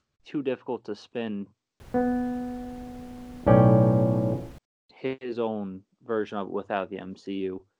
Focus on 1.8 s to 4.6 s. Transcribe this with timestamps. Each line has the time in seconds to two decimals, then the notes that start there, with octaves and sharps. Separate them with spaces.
1.94 B3
3.46 B1 A2 C#4 D5 G5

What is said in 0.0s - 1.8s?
Too difficult to spin